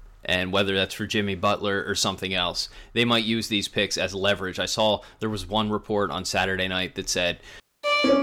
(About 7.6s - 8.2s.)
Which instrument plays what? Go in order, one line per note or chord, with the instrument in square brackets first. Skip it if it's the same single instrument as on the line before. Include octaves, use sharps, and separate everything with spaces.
[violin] D5
[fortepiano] C#4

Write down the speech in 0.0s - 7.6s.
And whether that's for Jimmy Butler or something else, they might use these picks as leverage. I saw there was one report on Saturday night that said